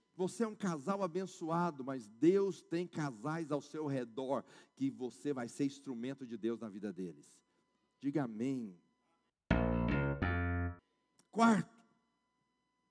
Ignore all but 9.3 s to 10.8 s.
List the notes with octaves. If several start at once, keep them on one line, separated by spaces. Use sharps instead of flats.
A#1
C#2
F2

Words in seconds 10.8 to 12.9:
Quarto,